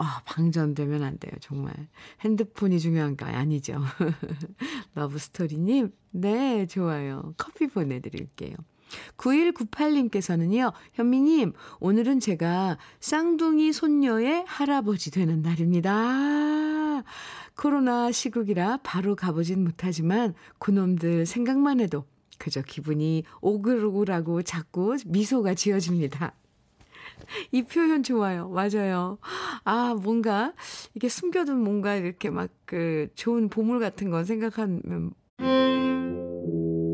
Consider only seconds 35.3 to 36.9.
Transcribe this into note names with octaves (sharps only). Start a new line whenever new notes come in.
F2 C4
F2
E2